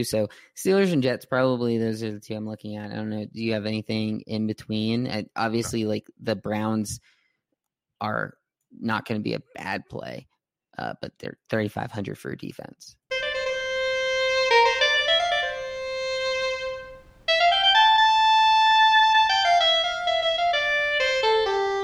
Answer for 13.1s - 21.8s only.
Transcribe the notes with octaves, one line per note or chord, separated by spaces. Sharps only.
C5
D5
C5
C5
A#4
C5
D5
D5
E5
F5
D5
C5
E5
F5
G5
G5
A5
A5
A5
G5
F5
E5
F5
E5
E5
F5
D5
C5
A4
G4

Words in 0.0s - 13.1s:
So Steelers and Jets, probably those are the two I'm looking at. I don't know. Do you have anything in between? I, obviously, like the Browns are not going to be a bad play, uh, but they're 3,500 for defense.